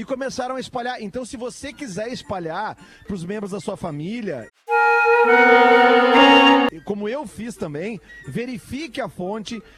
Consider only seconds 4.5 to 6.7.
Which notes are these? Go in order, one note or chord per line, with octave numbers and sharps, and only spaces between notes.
A#4 G#5
B3 C4 F#5
C#4 A#5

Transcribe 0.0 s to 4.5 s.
começaram a espalhar. Então, se você quiser espalhar pros membros da sua família,